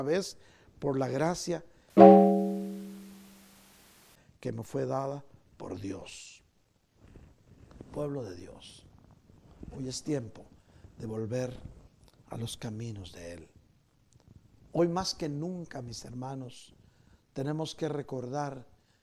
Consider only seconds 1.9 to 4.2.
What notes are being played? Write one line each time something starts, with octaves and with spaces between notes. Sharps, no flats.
G3 E4 G#4 C#5 F5 G5